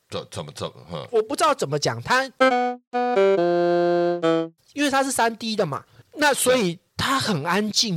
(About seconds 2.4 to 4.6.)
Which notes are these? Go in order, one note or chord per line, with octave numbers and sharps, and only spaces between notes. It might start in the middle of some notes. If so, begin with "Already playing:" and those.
C4
B3
B3
G3
F3
E3